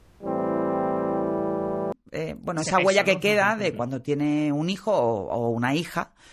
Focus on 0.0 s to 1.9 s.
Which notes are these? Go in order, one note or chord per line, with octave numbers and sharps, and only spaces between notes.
A2 E3 G3 C4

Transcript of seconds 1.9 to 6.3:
eh, bueno, esa huella que queda de cuando tiene un hijo o, una hija,